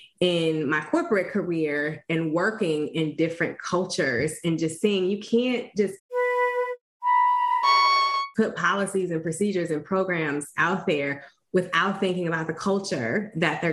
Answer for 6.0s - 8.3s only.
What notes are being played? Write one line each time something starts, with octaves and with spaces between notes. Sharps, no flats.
B4
A#5 B5
C#6